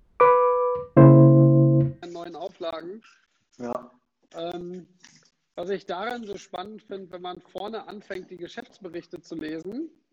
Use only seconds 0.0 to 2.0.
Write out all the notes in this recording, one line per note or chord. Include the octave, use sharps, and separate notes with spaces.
B4 D6
C#3 A#3 E4 C5